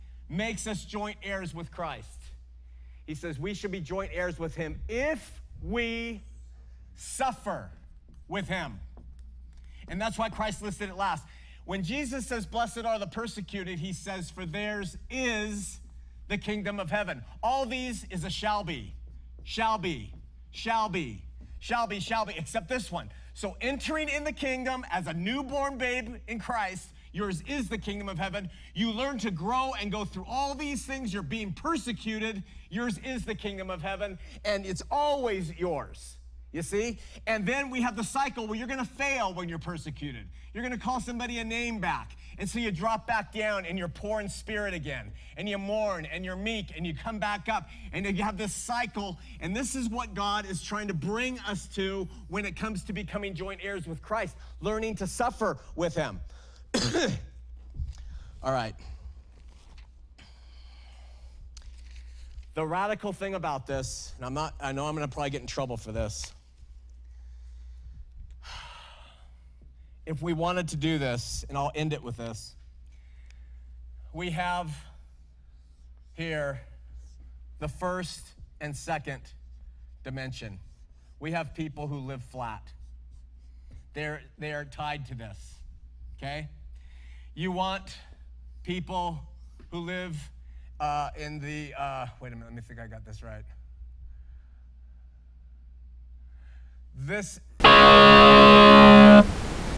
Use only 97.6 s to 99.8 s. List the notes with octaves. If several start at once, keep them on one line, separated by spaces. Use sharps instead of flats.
G#3 C#5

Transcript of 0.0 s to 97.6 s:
makes us joint heirs with Christ? He says we should be joint heirs with him if we suffer with him. And that's why Christ listed it last. When Jesus says, Blessed are the persecuted, he says, For theirs is the kingdom of heaven. All these is a shall be, shall be, shall be, shall be, shall be, except this one. So entering in the kingdom as a newborn babe in Christ, yours is the kingdom of heaven. You learn to grow and go through all these things. You're being persecuted. Yours is the kingdom of heaven, and it's always yours. You see? And then we have the cycle where you're gonna fail when you're persecuted. You're gonna call somebody a name back. And so you drop back down and you're poor in spirit again. And you mourn and you're meek and you come back up. And you have this cycle. And this is what God is trying to bring us to when it comes to becoming joint heirs with Christ, learning to suffer with Him. All right. The radical thing about this, and I'm not, I know I'm gonna probably get in trouble for this. If we wanted to do this, and I'll end it with this, we have here the first and second dimension. We have people who live flat. They're, they are tied to this, okay? You want people who live uh, in the, uh, wait a minute, let me think I got this right. This